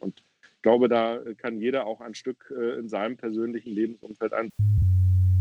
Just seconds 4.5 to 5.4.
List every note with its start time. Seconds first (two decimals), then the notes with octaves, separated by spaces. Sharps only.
4.59 G#2
4.78 E2
4.82 F#2